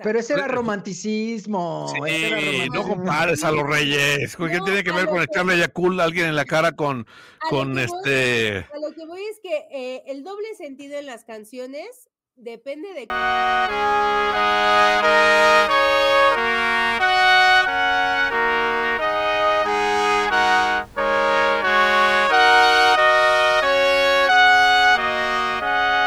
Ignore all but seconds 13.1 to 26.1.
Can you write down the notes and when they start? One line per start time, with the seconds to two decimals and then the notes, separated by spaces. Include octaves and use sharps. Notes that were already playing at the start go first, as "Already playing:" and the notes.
Already playing: A#3 F#4 D#5 F#5
13.66 G#3 C#4 G#4
14.32 G#3 D#4 G#4 D#5 F#5
14.99 G#3 D#4 A#4 D#5
15.66 D#4 G#4 C#5
16.31 A#3 F#4 A#4
16.98 F#4 D#5 F#5
17.64 C#4 A#4 F#5
18.30 A#3 D#4 F#4 A#4
18.97 D#4 G#4 D#5 F#5
19.63 G#3 D#4 G#4 F#5
20.29 G#3 D#4 F#4 A#4 F#5
20.96 G#3 D#4 A#4 C#5
21.62 G#3 F#4 C#5
22.28 D#4 F#4 A#4 F#5
22.95 F#4 A#4 D#5
23.61 C#4 F#4 C#5
24.28 C#4 G#4 F#5
24.93 A#3 F#4 D#5
25.60 C#4 G#4 D#5 F#5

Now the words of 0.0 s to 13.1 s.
Pero ese era romanticismo. Sí, no compares a los reyes. ¿Qué tiene que ver con echarle Yakul a alguien en la cara con, con este? a lo que voy es que eh, el doble sentido en las canciones depende de